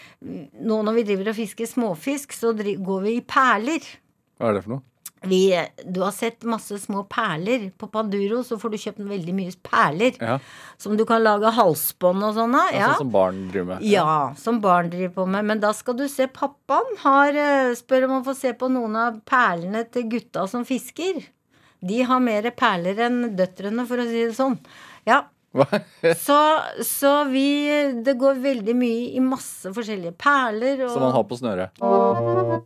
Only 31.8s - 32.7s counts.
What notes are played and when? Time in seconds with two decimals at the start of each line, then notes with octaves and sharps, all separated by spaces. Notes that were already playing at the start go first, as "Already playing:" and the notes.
Already playing: G3 A#3
31.90 G4
32.11 A#2 F4
32.26 F4
32.34 F#4
32.49 E4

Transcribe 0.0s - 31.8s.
Nå når vi driver og fisker småfisk, så går vi i perler. Hva er det for noe? Vi, du har sett masse små perler. På Panduro så får du kjøpt veldig mye perler. Ja, Som du kan lage halsbånd og sånn av. ja. Sånn som barn driver med. Ja, som barn driver på med. Men da skal du se pappaen har eh, Spør om å få se på noen av perlene til gutta som fisker. De har mer perler enn døtrene, for å si det sånn. Ja. Så, så vi Det går veldig mye i masse forskjellige perler og Som man har på snøret.